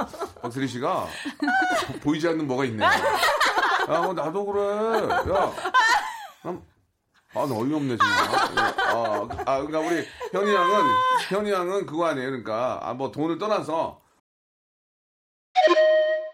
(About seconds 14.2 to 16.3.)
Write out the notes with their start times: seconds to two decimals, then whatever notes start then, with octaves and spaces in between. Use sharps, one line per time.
15.56 F#5
15.62 D#5
15.68 F4
15.74 D#5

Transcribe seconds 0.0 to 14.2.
예. 박세리 씨가 보이지 않는 뭐가 있네. 야, 뭐 나도 그래. 야. 난, 아, 나 어이없네, 정말. 아, 아, 그러니까 우리 현희 양은, 현희 양은 그거 아니에요. 그러니까, 아, 뭐 돈을 떠나서